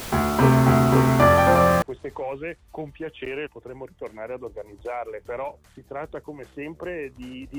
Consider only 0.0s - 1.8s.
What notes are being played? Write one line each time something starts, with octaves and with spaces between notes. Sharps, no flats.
D2
C3 A3
D2
C3 A3
F2 D5
G5
F3 C4
D5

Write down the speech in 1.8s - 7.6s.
queste cose con piacere potremmo ritornare ad organizzarle, però si tratta come sempre di, di